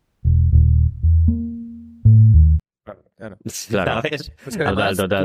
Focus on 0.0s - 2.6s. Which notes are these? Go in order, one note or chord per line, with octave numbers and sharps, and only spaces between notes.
E1
D#1
E2
A#3
A2
D#2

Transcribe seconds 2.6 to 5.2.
Claro, claro. ¿Sabes? Pues que Total, además, total.